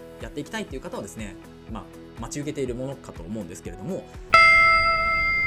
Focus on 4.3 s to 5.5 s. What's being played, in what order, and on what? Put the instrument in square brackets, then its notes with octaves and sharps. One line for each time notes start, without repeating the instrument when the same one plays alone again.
[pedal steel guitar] E5 [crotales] C7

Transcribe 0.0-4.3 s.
やっていきたいっていう方はですね、まあ、待ち受けているものかと思うんですけれども、